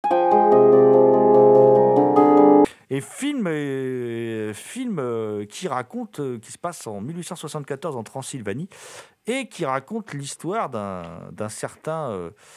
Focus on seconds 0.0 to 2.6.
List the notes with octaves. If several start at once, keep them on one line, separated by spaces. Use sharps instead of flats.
G#5
F3 G5
G#3 G5
C3 D#5
C3 D5
F3
G#3
C3
C3
G3 A#4
D3
D3 G#4
G3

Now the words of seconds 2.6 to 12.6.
Et film, euh, film qui raconte, qui se passe en 1874 en Transylvanie et qui raconte l'histoire d'un certain, euh,